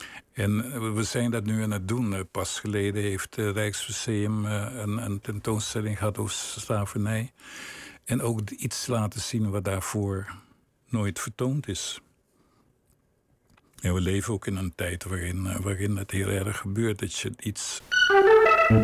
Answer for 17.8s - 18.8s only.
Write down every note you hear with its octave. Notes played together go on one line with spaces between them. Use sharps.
F#6
G4
A4
E5
E5
A2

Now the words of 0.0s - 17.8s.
En we zijn dat nu aan het doen. Pas geleden heeft het Rijksmuseum een, een tentoonstelling gehad over slavernij. En ook iets laten zien wat daarvoor nooit vertoond is. En we leven ook in een tijd waarin, waarin het heel erg gebeurt. Dat je iets.